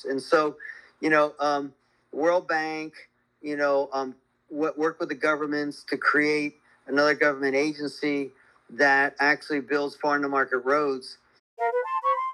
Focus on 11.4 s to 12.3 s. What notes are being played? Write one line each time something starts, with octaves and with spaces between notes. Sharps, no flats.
A#4 F5
B4
A5 C6
C5 B5 C#6
C6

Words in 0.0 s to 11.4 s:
And so you know um, world bank you know um, work with the governments to create another government agency that actually builds farm to market roads.